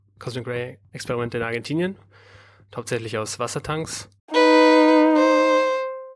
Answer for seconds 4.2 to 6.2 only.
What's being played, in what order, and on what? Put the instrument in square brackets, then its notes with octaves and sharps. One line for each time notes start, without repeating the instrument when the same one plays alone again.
[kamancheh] D#4 [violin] B4
[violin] C5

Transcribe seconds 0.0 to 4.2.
Cosmic Ray Experiment in Argentinien, hauptsächlich aus Wassertanks.